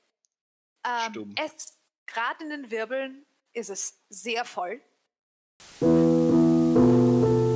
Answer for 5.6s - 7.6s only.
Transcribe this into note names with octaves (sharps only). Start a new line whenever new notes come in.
E3 B3 E4
E3 B3 E4
B2 B3 F4 A4
B2 B3 F4 A4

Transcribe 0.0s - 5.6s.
Ähm, Stumm. es gerade in den Wirbeln ist es sehr voll.